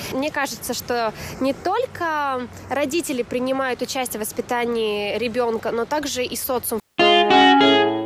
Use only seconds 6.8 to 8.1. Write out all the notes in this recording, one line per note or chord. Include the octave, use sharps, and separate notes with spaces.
G#3 F4
C#4 F#4
A2 G#4